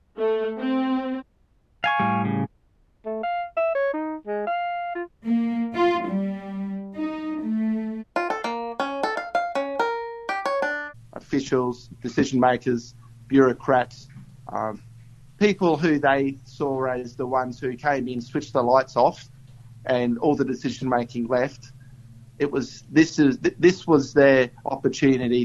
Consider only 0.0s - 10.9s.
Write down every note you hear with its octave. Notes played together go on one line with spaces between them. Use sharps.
A3
C4
F5 G#5 C#6
A2 G3
C#3
A3
F5
E5
C#5
D#4
G#3
F5
F4
A#3
F4
G3
D#4
A3
F4
A4
A#3
C#4
A4
F5
F5
C#4
A#4
G4
C#5
D4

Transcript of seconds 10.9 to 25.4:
officials, decision makers, bureaucrats, um, people who they saw as the ones who came in, switched the lights off, and all the decision making left. It was this is this was their opportunity